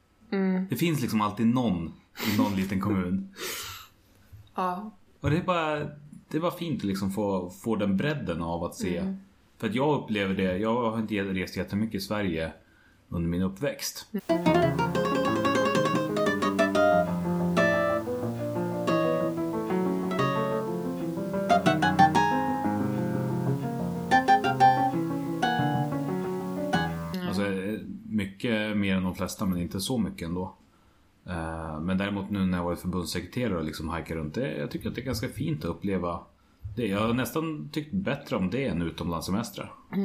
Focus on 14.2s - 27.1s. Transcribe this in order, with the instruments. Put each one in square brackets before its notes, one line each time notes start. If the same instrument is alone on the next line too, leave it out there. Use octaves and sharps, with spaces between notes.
[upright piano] F3 [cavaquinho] E4
[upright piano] E2 [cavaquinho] D#4
[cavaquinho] F4
[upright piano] C#3 [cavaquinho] E4
[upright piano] F3 [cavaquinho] A#4
[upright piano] G#3 [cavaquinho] C5
[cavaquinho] C#5
[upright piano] C#4 [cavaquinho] C5
[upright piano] A2 [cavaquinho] C#5
[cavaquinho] C5
[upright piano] C#4 [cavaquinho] C#5
[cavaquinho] C5
[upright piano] G#3 [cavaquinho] C#5
[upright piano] D#3 [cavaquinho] C5
[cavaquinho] C#5
[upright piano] D#3 [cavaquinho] C5
[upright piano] G#3
[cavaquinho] D#5
[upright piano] G2 [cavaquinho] D5
[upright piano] G2 [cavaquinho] C#5 D#5
[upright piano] G2 [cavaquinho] D5 E5
[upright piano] G2 [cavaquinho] D#5 F5
[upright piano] F2
F2
F3
F2
[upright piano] A2 [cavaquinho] D5 E5
[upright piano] A2
A2
B3
A#2
D4
F3
D4
[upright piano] E3 [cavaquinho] C#5 D#5
[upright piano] B3
E3
E4
A3
F#3
C#4
F#3
[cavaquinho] E5
[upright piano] C#3 [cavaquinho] C#5 D#5
[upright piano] A3
A3
F3
C4
E3
G3
G3
[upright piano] F#2 [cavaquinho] D#5 F5
[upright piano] D#3 [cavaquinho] E5 F#5
[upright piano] F#2 [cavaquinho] F#5 G#5
[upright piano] D#3 [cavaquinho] G5 A5
[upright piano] G#3 [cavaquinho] G#5 A#5
[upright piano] C4
C4
G#2
C3
F3
C3
F3
C#3
A#3
F2
A#3
[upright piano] C4 [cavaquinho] G5 A5
[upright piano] G#3 [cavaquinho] G5 A5
[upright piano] C3 [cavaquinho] F5 G5
[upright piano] C4 [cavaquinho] G5 A5
[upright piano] C#4
E3
C#4
E3
[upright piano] A#3 [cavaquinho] F#5 G#5
[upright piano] D3
D3
C#4
F#3
F#3
F#3
D4
[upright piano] E2 [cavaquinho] F#5 G#5